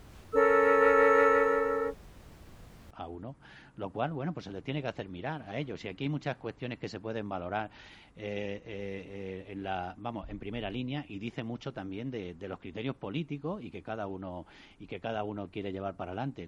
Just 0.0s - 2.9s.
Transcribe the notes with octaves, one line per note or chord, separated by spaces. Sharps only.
C#4 A4 A#4 E6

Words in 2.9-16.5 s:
A1, lo cual, bueno, pues se les tiene que hacer mirar a ellos. Y aquí hay muchas cuestiones que se pueden valorar eh, eh, eh, en la, vamos, en primera línea y dice mucho también de, de los criterios políticos y que cada uno y que cada uno quiere llevar para adelante.